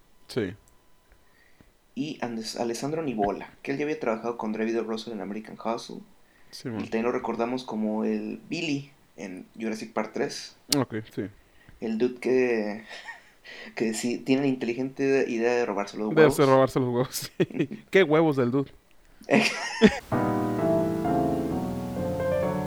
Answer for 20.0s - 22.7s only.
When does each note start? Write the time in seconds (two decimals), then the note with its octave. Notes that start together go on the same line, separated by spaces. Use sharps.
20.12 A#2 G3 B3 D#4
20.58 G2 E3 A3 E5
21.04 D#2 C#3 E3 A3 C4 F5
21.51 E2 B2 F#3
21.96 F#2 D3 F3 C5
22.20 C5
22.32 D5
22.42 D3 F#3 C#5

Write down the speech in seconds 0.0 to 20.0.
Sí. Y Andes- Alessandro Nivola, que él ya había trabajado con David. Russell en American Hustle. Sí, Y también lo recordamos como el Billy en Jurassic Park 3. Ok, sí. El dude que, que sí tiene la inteligente idea de robarse los huevos. ser robarse los huevos. sí. Qué huevos del dude.